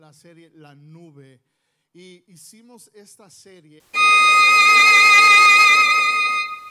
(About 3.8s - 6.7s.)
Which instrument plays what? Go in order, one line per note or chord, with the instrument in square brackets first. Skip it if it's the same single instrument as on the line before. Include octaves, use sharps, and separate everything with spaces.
[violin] D#6 C7